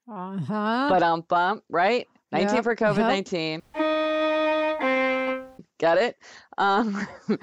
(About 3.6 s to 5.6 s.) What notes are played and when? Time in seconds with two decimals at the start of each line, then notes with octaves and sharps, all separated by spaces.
3.76 D#4
4.81 C4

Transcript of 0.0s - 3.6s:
Uh huh. But um bump, right? 19 yep, for COVID 19.